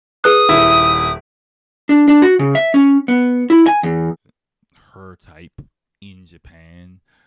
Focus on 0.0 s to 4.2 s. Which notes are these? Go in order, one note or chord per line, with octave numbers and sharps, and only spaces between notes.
G#4 B4 D#6 F#6
D#1 E4 E5
D4
D4
F#4
C#3
E5
C#4
B3
E4
G#5
E2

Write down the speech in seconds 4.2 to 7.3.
her type in Japan